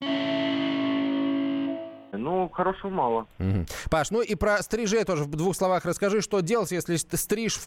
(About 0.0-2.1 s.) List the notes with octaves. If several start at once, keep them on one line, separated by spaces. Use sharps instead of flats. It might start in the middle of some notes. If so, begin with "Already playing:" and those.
C#4 E4